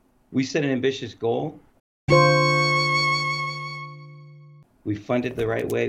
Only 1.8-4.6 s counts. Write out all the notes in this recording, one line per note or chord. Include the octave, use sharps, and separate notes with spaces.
D3 F4 C5 C#6